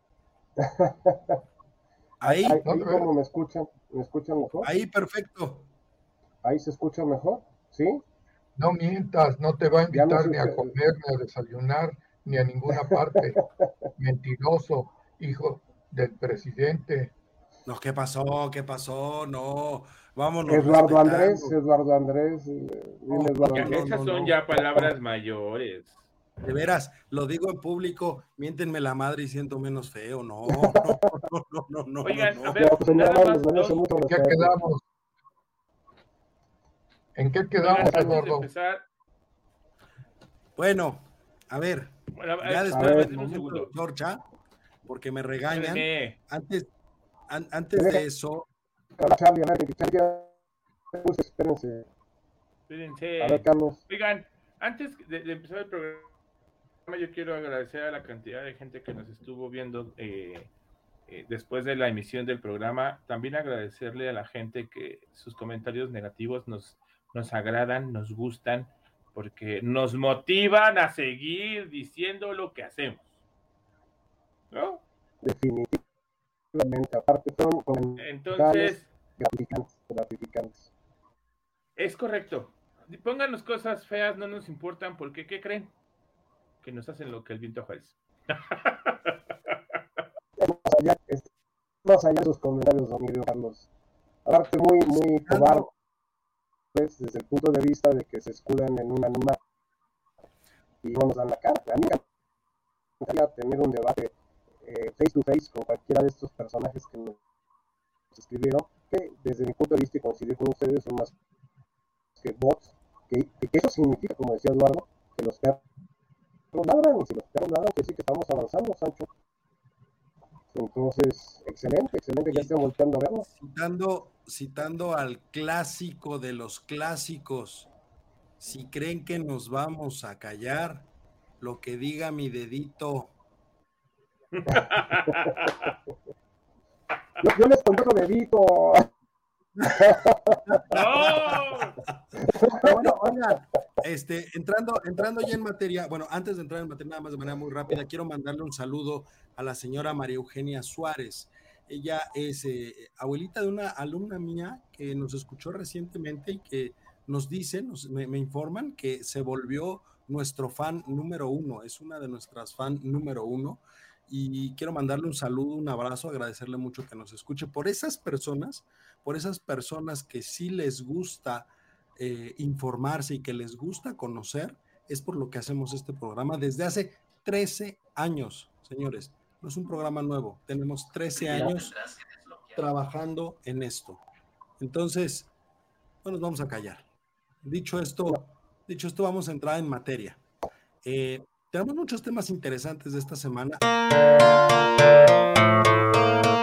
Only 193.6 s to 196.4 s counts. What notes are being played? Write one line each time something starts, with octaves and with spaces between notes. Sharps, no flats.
A#3
D3
F4
A#3
D3
F3
A2
A2
A#3
A#3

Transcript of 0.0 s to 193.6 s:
Ahí, ahí ¿cómo me escuchan? ¿Me escuchan mejor? Ahí, perfecto. ¿Ahí se escucha mejor? ¿Sí? No mientas, no te va a invitar ni a comer, ni a desayunar, ni a ninguna parte. Mentiroso, hijo del presidente. No, ¿qué pasó? ¿Qué pasó? No, vámonos. Eduardo Andrés, Eduardo Andrés. esas son ya palabras mayores. De veras, lo digo en público, miéntenme la madre y siento menos feo. No, no, no, no, no. Oigan, a ver, nada más, ¿en qué quedamos? ¿En qué quedamos, Eduardo? Bueno, a ver, ya después de un segundo, Georgia porque me regañan. Antes, antes de eso. Espérense. Espérense. Oigan, antes de, empezar el programa, yo quiero agradecer a la cantidad de gente que nos estuvo viendo eh, eh, después de la emisión del programa. También agradecerle a la gente que sus comentarios negativos nos, nos agradan, nos gustan, porque nos motivan a seguir diciendo lo que hacemos. ¿No? Definitivamente, aparte son Entonces, gratificantes, Es correcto. Pónganos cosas feas, no nos importan, porque ¿qué creen? Que nos hacen lo que el viento juez. más, allá, más allá de sus comentarios, don Carlos. Aparte, muy, muy cobarde desde el punto de vista de que se escudan en una y no nos dan la cara. A mí me encantaría tener un debate eh, face to face con cualquiera de estos personajes que nos escribieron, que desde mi punto de vista y coincidir con ustedes son más que bots, que, que eso significa, como decía Eduardo, que los perros ladran, y si los perros ladran, que sí que estamos avanzando, Sancho. Entonces, excelente, excelente que estén volteando a verlo. Citando, citando al clásico de los clásicos, si creen que nos vamos a callar, lo que diga mi dedito. Yo, les contesto dedito. bueno, oigan, este, entrando, entrando ya en materia, bueno, antes de entrar en materia, nada más de manera muy rápida, quiero mandarle un saludo a la señora María Eugenia Suárez. Ella es eh, abuelita de una alumna mía que nos escuchó recientemente y que nos dicen, me, me, informan que se volvió nuestro fan número uno, es una de nuestras fan número uno. Y quiero mandarle un saludo, un abrazo, agradecerle mucho que nos escuche por esas personas, por esas personas que sí les gusta eh, informarse y que les gusta conocer, es por lo que hacemos este programa desde hace 13 años, señores. No es un programa nuevo, tenemos 13 años trabajando en esto. Entonces, bueno, nos vamos a callar. Dicho esto, dicho esto, vamos a entrar en materia. Eh, tenemos muchos temas interesantes de esta semana.